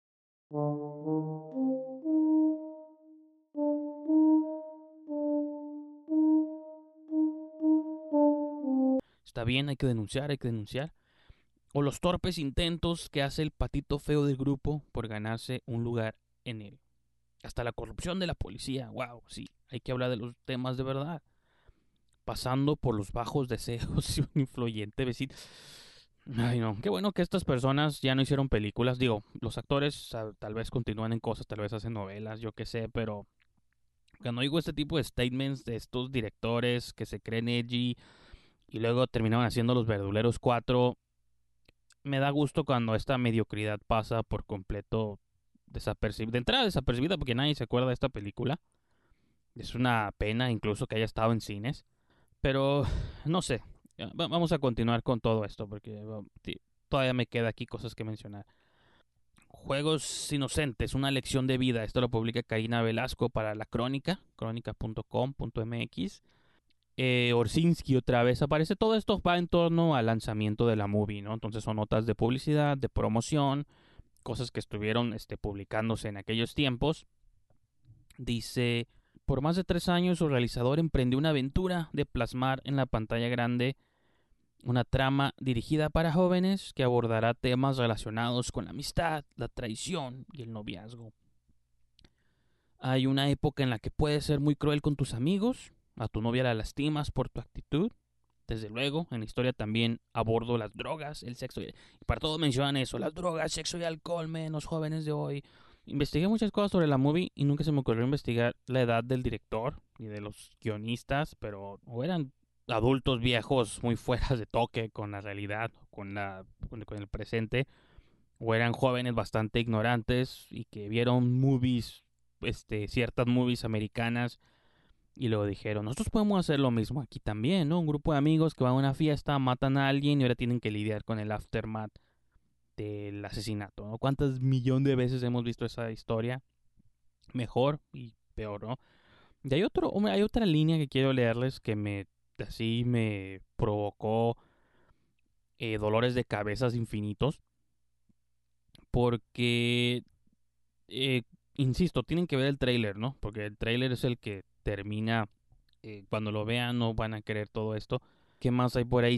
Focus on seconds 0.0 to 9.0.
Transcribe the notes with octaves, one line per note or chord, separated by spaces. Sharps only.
D3
D#3
C4
D#4
D4
D#4
D4
D#4
D#4
D#4
D4
C4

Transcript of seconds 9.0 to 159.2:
Está bien, hay que denunciar, hay que denunciar. O los torpes intentos que hace el patito feo del grupo por ganarse un lugar en él. Hasta la corrupción de la policía. ¡Wow! Sí, hay que hablar de los temas de verdad. Pasando por los bajos deseos y un influyente vecino Ay, no. Qué bueno que estas personas ya no hicieron películas. Digo, los actores tal vez continúan en cosas, tal vez hacen novelas, yo qué sé, pero cuando digo este tipo de statements de estos directores que se creen edgy y luego terminaban haciendo los verduleros 4, me da gusto cuando esta mediocridad pasa por completo desapercibida. De entrada desapercibida porque nadie se acuerda de esta película. Es una pena incluso que haya estado en cines. Pero no sé. Vamos a continuar con todo esto porque todavía me queda aquí cosas que mencionar. Juegos Inocentes, una lección de vida. Esto lo publica Karina Velasco para la crónica, crónica.com.mx. Eh, Orsinski otra vez aparece. Todo esto va en torno al lanzamiento de la movie, ¿no? Entonces son notas de publicidad, de promoción, cosas que estuvieron este, publicándose en aquellos tiempos. Dice, por más de tres años su realizador emprendió una aventura de plasmar en la pantalla grande una trama dirigida para jóvenes que abordará temas relacionados con la amistad, la traición y el noviazgo. Hay una época en la que puedes ser muy cruel con tus amigos, a tu novia la lastimas por tu actitud. Desde luego, en la historia también abordo las drogas, el sexo y para todos mencionan eso, las drogas, sexo y alcohol, menos jóvenes de hoy. Investigué muchas cosas sobre la movie y nunca se me ocurrió investigar la edad del director y de los guionistas, pero o eran adultos viejos muy fuera de toque con la realidad, con, la, con el presente, o eran jóvenes bastante ignorantes y que vieron movies, este, ciertas movies americanas y luego dijeron, nosotros podemos hacer lo mismo aquí también, ¿no? Un grupo de amigos que van a una fiesta, matan a alguien y ahora tienen que lidiar con el aftermath del asesinato, ¿no? ¿Cuántas millones de veces hemos visto esa historia? Mejor y peor, ¿no? Y hay, otro, hay otra línea que quiero leerles que me así me provocó eh, dolores de cabezas infinitos. Porque, eh, insisto, tienen que ver el trailer, ¿no? Porque el trailer es el que termina, eh, cuando lo vean no van a querer todo esto. ¿Qué más hay por ahí?